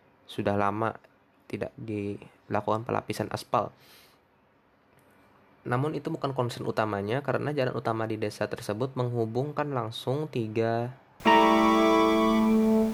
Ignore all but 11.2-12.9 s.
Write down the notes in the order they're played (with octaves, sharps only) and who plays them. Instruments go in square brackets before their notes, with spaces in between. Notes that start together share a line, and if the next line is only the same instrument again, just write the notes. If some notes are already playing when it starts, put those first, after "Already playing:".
[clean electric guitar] G3 A#5 [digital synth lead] A3 [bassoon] E4 [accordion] B5 C#6 D6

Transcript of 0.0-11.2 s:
sudah lama tidak dilakukan pelapisan aspal. Namun itu bukan concern utamanya karena jalan utama di desa tersebut menghubungkan langsung tiga